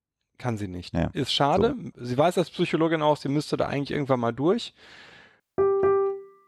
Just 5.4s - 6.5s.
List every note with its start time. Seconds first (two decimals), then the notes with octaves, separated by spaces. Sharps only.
5.58 G4
5.83 G4